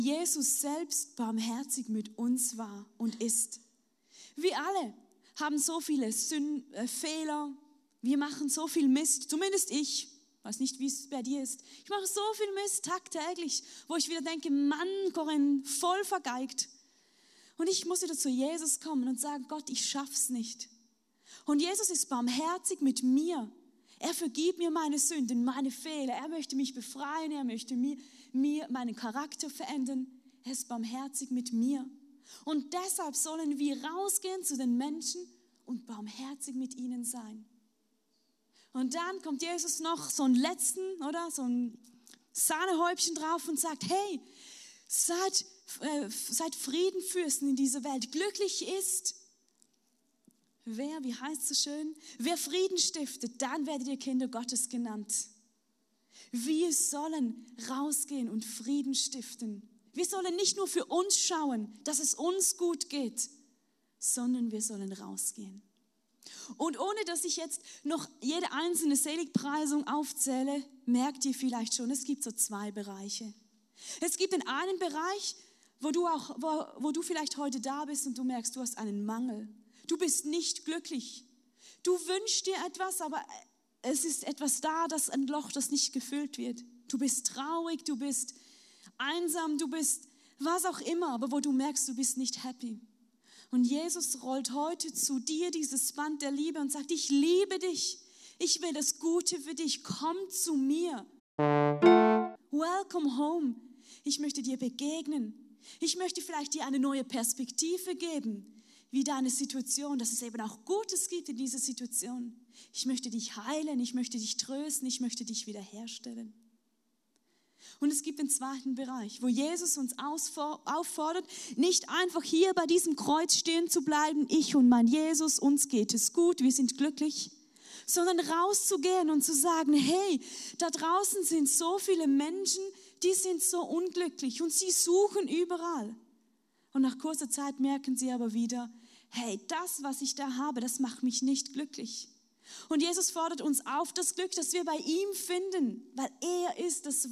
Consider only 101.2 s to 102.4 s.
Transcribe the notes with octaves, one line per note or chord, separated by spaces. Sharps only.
D3
A3 F4 F#5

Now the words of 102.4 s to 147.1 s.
Welcome home. Ich möchte dir begegnen. Ich möchte vielleicht dir eine neue Perspektive geben, wie deine Situation, dass es eben auch Gutes gibt in dieser Situation. Ich möchte dich heilen, ich möchte dich trösten, ich möchte dich wiederherstellen. Und es gibt den zweiten Bereich, wo Jesus uns auffordert, nicht einfach hier bei diesem Kreuz stehen zu bleiben, ich und mein Jesus, uns geht es gut, wir sind glücklich, sondern rauszugehen und zu sagen, hey, da draußen sind so viele Menschen, die sind so unglücklich und sie suchen überall. Und nach kurzer Zeit merken sie aber wieder, hey, das, was ich da habe, das macht mich nicht glücklich. Und Jesus fordert uns auf, das Glück, das wir bei ihm finden, weil er ist das